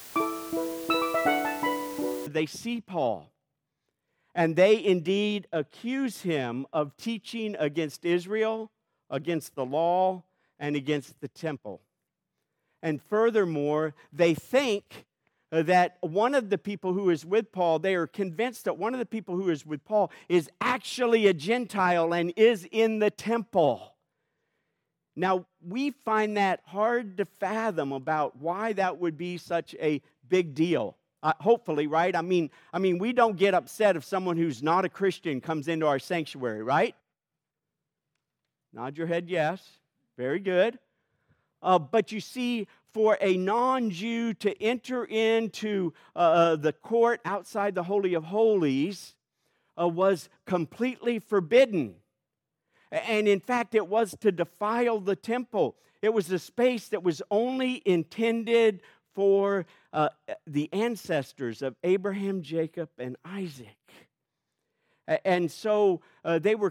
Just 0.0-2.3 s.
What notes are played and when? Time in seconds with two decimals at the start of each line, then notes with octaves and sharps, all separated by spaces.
0.16 E4 A4 D6
0.53 E4 B4
0.89 E4 E6
0.94 B4
1.02 D6
1.14 E5
1.25 D4 A4 F#5
1.45 A5
1.63 D4 B4 B5
1.99 D4 F#4 B4